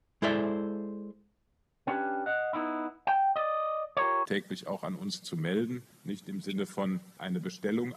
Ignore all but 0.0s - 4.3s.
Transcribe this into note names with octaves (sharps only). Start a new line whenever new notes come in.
G#3 E4 A4 C5 D5 E5
B3 C#4 D4 F#4 G4 B4
D#5 F#5
B3 D#4 E4
G5
D5 D#5
F4 G4 A#4 C#5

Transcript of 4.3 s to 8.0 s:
täglich auch an uns zu melden. Nicht im Sinne von eine Bestellung